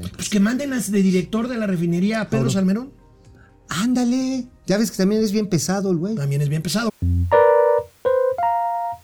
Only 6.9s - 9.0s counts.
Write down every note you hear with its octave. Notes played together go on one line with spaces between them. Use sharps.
F2
A#4 B4 D5 A#5
B4 C5
F5 A#5